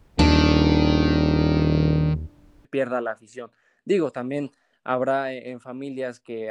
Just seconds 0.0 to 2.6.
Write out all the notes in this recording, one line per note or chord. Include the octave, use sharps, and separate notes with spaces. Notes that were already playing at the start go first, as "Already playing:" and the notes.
D#1 D#2 D#3 D4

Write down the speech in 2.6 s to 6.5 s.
pierda la afición. Digo, también habrá e, en familias que